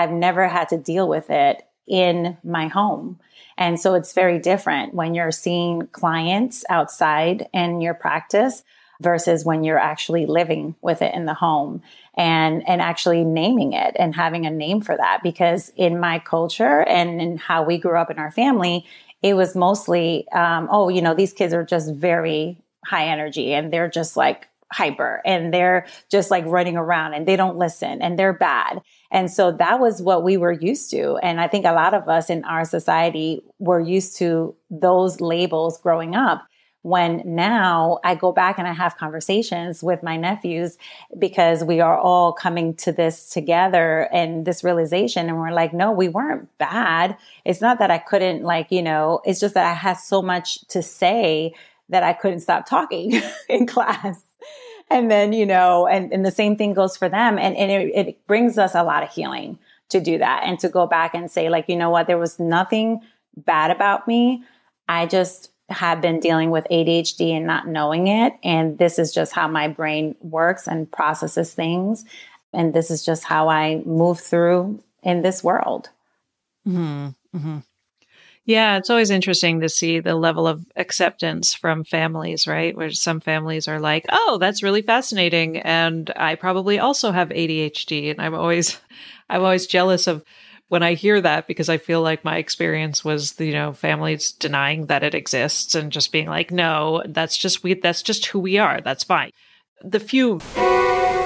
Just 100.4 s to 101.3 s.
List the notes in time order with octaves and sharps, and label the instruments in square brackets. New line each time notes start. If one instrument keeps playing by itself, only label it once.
[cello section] F#4 G4 B4 C5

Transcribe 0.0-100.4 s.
I've never had to deal with it in my home. And so it's very different when you're seeing clients outside in your practice versus when you're actually living with it in the home and and actually naming it and having a name for that because in my culture and in how we grew up in our family it was mostly um, oh you know these kids are just very high energy and they're just like hyper and they're just like running around and they don't listen and they're bad. And so that was what we were used to. And I think a lot of us in our society were used to those labels growing up when now I go back and I have conversations with my nephews because we are all coming to this together and this realization. And we're like, no, we weren't bad. It's not that I couldn't, like, you know, it's just that I had so much to say that I couldn't stop talking in class. And then, you know, and, and the same thing goes for them. And, and it, it brings us a lot of healing to do that and to go back and say, like, you know what, there was nothing bad about me. I just have been dealing with ADHD and not knowing it. And this is just how my brain works and processes things. And this is just how I move through in this world. Mm-hmm. Mm-hmm. Yeah, it's always interesting to see the level of acceptance from families, right? Where some families are like, "Oh, that's really fascinating," and I probably also have ADHD, and I'm always, I'm always jealous of when I hear that because I feel like my experience was, you know, families denying that it exists and just being like, no, that's just we, that's just who we are. That's fine. The few,